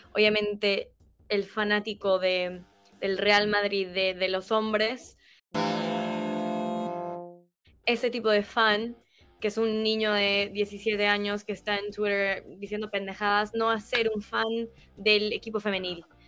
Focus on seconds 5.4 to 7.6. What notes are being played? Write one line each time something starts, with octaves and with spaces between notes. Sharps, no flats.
G2 E3 F3 A3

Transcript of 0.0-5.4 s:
obviamente el fanático de, del Real Madrid, de, de los hombres,